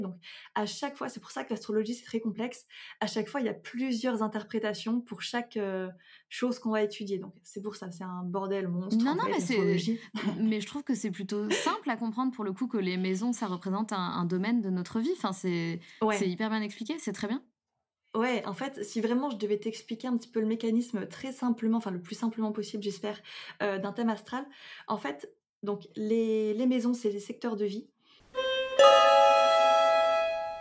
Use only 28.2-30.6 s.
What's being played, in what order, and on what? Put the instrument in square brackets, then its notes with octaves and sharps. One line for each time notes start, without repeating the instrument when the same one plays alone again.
[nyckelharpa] C5
[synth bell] C#5 D#6 [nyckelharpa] E5 G#5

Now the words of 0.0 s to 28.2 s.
Donc à chaque fois, c'est pour ça que l'astrologie c'est très complexe. À chaque fois, il y a plusieurs interprétations pour chaque euh, chose qu'on va étudier. Donc c'est pour ça, c'est un bordel monstre. Non, non, mais c'est. mais je trouve que c'est plutôt simple à comprendre pour le coup que les maisons ça représente un, un domaine de notre vie. Enfin, c'est c'est hyper bien expliqué, c'est très bien. Ouais, en fait, si vraiment je devais t'expliquer un petit peu le mécanisme très simplement, enfin le plus simplement possible, j'espère, euh, d'un thème astral, en fait, donc les, les maisons, c'est les secteurs de vie.